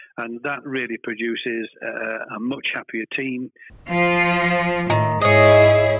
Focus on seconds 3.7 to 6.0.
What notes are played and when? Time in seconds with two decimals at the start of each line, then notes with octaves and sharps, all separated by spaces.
3.89 F3 F4
4.90 A2 D#3
5.21 G#2 E4 G#4 C#5 D#5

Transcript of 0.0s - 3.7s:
and that really produces uh, a much happier team